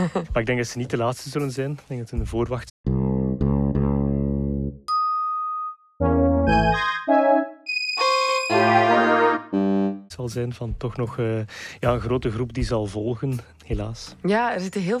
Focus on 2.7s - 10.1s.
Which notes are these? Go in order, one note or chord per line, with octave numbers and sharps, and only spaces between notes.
C2
C#2
C#2
D#6
E2 A#3 C#4
G#1 E3 A3 G#5 G6 D#7
C6 D#6 G6 G#6 A#6
C#4 D#4 E5 G#5
D#7
C5 C#6
A2 F4 G4
A#3 D#4
G2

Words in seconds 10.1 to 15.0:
zal zijn van toch nog uh, ja, een grote groep die zal volgen, helaas. Ja, er zitten heel